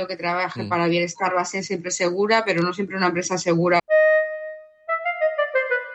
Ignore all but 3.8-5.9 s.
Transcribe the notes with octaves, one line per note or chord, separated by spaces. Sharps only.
D#5
E5
F5
D#5
D5
C5
B4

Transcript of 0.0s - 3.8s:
o que trabaje mm. para bienestar va a ser siempre segura, pero no siempre una empresa segura